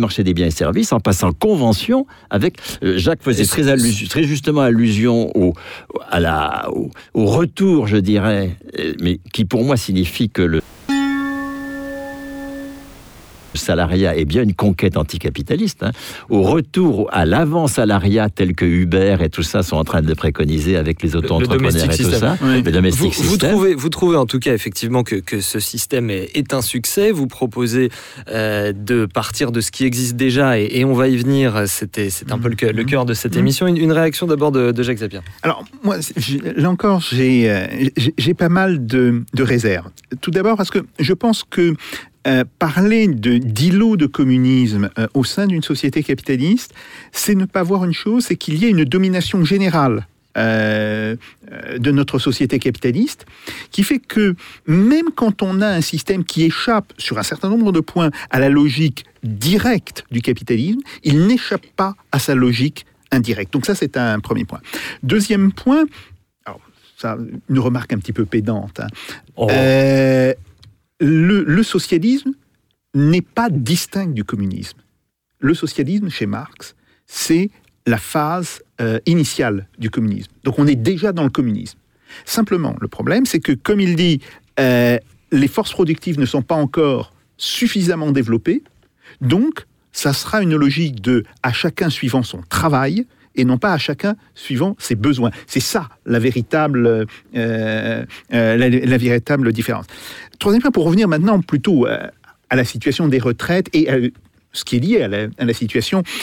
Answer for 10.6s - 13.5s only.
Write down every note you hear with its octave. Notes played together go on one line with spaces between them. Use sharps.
C#4 A6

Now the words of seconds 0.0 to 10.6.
marché des biens et services en passant convention avec. euh, Jacques faisait très, c'est- allusion- très justement allusion au, à la, au, au retour, je dirais, euh, mais qui pour moi signifie que le